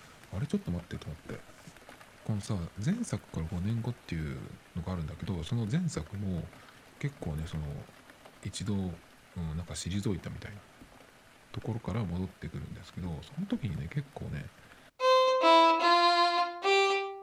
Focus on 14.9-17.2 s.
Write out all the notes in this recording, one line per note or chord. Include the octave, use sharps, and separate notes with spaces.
C5
E4
F4
G4